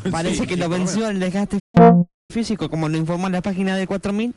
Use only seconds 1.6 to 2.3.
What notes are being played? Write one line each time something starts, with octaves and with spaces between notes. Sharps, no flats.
F3 A#3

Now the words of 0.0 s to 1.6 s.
parece Sí, que sí, lo venció el desgaste